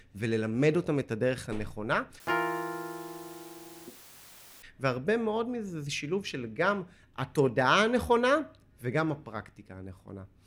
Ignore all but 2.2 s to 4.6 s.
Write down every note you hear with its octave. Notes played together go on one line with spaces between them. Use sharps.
E3 F4 A#4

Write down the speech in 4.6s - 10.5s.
והרבה מאוד מזה זה שילוב של גם התודעה הנכונה, וגם הפרקטיקה הנכונה.